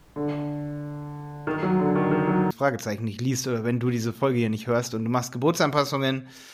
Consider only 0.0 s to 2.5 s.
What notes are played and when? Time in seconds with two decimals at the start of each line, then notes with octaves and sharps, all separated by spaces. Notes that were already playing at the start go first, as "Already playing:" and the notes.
0.16 D3
1.47 D#3
1.63 F#3
1.79 D3
1.95 D#3
2.11 D#3
2.27 F#3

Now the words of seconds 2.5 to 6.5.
Fragezeichen nicht liest oder wenn du diese Folge hier nicht hörst und du machst Geburtsanpassungen,